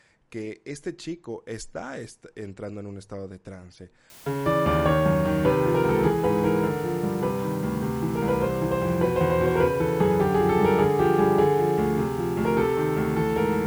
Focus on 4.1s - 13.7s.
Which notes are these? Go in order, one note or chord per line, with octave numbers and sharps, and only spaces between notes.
C#3
E3 D5
D#2 D5
D#3 C#5
F#2
D#3
C3 B4
F3
A#4
C#2 A4
E3 G#4
G#2 B4
E3 A#4
D3
F3
G2
C3 B4
D#3
D2
C3
E3
A#4
C2
B4
C3 C5
E3
C5
F2
B2 B4
E2 C5
C5
B2 C5
A#4
C#3 B4
E3 A4
F#2 G#4
D3 G4
F3 G#4
A4
G2
A#4
D3 G#4
F3 G4
G2 G#4
D3 G#4
F3
D2
C3
F3
D2
A#4
C3 A4
D#3
D2
E3 A4
G#2 A#4